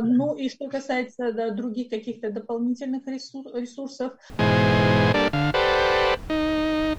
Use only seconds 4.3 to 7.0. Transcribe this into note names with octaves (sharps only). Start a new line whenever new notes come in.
G#2 B2 E3 G#3 C5 G#5
G3 A#3 D4 A4 D5
D3 F5
G4 A4 B4 C5 D5 F#5
D#4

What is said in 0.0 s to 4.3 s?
ну и что касается да, других каких-то дополнительных ресурсов,